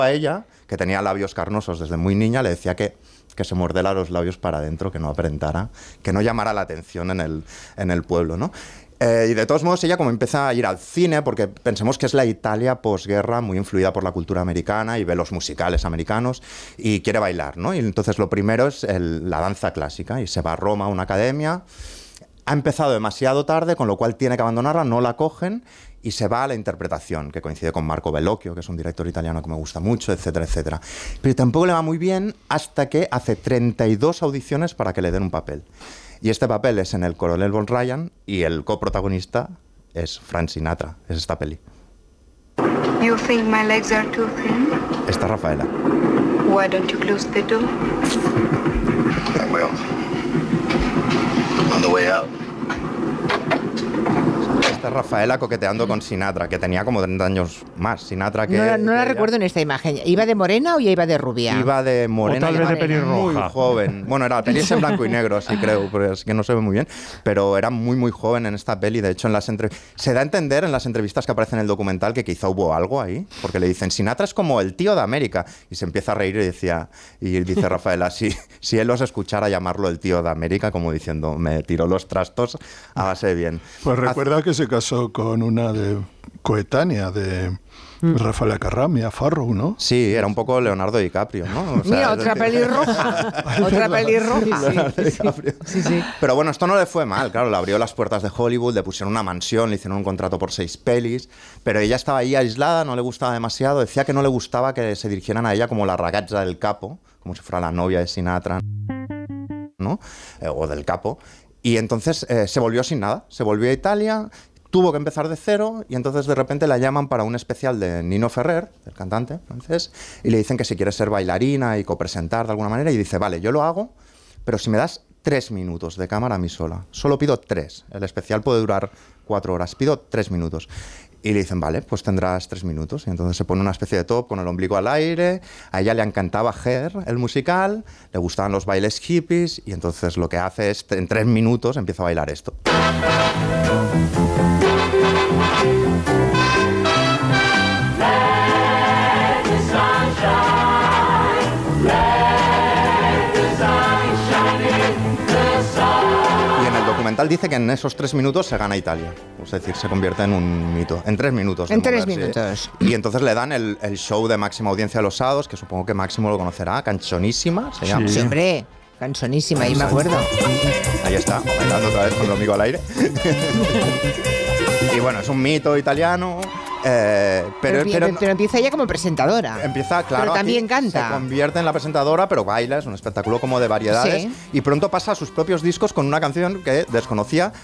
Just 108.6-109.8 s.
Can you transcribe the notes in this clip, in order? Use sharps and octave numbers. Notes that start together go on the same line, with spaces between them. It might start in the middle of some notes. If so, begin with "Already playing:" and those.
Already playing: G#2
C4
D4
C#4
D4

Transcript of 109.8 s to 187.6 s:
¿no? Eh, o del capo. Y entonces eh, se volvió sin nada, se volvió a Italia, tuvo que empezar de cero y entonces de repente la llaman para un especial de Nino Ferrer, el cantante francés, y le dicen que si quiere ser bailarina y copresentar de alguna manera y dice, vale, yo lo hago, pero si me das tres minutos de cámara a mí sola, solo pido tres, el especial puede durar cuatro horas, pido tres minutos. Y le dicen, vale, pues tendrás tres minutos. Y entonces se pone una especie de top con el ombligo al aire. A ella le encantaba Her, el musical, le gustaban los bailes hippies. Y entonces lo que hace es, en tres minutos, empieza a bailar esto. Y en el documental dice que en esos tres minutos se gana Italia. Es decir, se convierte en un mito. En tres minutos. En tres moverse. minutos. Y entonces le dan el, el show de máxima audiencia de los sábados, que supongo que Máximo lo conocerá, Canchonísima, se llama. Sí, hombre, cansonísima, ahí me acuerdo. Ahí está, bailando otra vez con el amigo al aire. y bueno, es un mito italiano. Eh, pero, Pero, pero pero- pero empieza ella como presentadora. Empieza, claro. Pero también canta. Se convierte en la presentadora, pero baila, es un espectáculo como de variedades. Sí. Y pronto pasa a sus propios discos con una canción que desconocía,